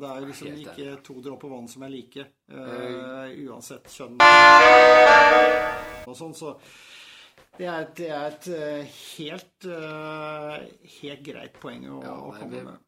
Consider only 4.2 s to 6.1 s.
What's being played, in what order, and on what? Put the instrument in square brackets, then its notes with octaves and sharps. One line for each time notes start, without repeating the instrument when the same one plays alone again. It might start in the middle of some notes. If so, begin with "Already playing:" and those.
Already playing: [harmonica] D4 F4
B3 D#4
B3
A#3 D4
B3 D#4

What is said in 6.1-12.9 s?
og sånn. Så det er, et- det er et helt, helt greit poeng å, Ja, å nei, komme vi, med.